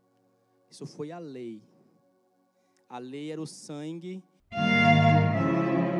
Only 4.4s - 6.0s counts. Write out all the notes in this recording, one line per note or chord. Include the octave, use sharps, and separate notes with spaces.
G#2 D#3 G3 A#3 F5
C#3 F3 G#3 C#4 E4 E5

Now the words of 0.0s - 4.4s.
Isso foi a lei. A lei era o sangue